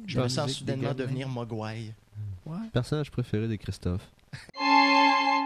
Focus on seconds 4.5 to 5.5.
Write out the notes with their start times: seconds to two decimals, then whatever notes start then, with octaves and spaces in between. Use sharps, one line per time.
4.60 C#4 G#5 A5 C6 C7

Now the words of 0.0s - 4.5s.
Je me sens soudainement gremlins. devenir Mogwai. Ouais. Personnage préféré de Christophe.